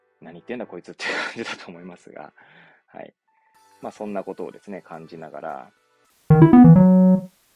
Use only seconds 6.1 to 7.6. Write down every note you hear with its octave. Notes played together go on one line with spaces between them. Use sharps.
D#3
E4
B3
E3
F#3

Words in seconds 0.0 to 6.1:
何言ってんだこいつって感じだと思いますが、はい。まあそんなことをですね、感じながら、